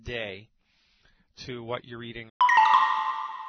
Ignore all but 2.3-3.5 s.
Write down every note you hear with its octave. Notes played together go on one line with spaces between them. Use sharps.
B5
A#6
A5
D6
C6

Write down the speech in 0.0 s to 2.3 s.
day to what you're eating